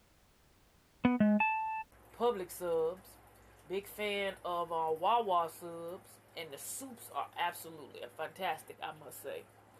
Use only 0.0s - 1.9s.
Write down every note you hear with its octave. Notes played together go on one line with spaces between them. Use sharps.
B3
G#3
A5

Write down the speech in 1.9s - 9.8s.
Publix subs. Big fan of uh, Wawa subs and the soups are absolutely fantastic, I must say.